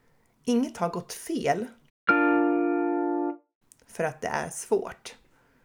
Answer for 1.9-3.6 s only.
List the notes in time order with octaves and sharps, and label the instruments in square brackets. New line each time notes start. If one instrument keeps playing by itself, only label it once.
[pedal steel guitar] D4 F4 A#4 F6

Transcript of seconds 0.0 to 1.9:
Inget har gått fel